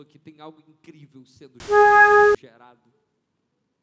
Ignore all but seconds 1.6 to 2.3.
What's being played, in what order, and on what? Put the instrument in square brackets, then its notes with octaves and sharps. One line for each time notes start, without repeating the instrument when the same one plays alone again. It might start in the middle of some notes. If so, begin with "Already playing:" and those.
[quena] G#4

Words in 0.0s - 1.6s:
que tem algo incrível sendo